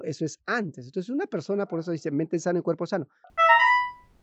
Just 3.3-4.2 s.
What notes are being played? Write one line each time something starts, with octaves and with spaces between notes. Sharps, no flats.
E5
A#5
B5